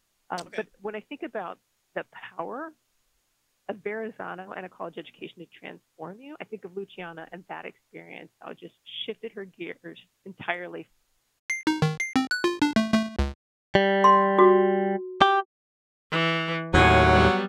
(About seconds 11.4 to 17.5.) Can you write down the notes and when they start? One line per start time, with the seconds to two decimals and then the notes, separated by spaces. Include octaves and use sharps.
11.50 C7
11.67 D#4
11.82 D#3
12.00 C7
12.16 C4
12.31 F#6
12.44 F4
12.62 D4
12.76 A3
12.94 A3
13.19 C#2
13.75 G3
14.04 C6
14.39 F#4
15.22 G4
16.11 E3
16.74 D#2 A2 F#3 F#5 G#5
17.11 G3 B3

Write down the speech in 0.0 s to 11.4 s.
Um, Okay. But when I think about the power of Verrazano and a college education to transform you, I think of Luciana and that experience, how just shifted her gears entirely.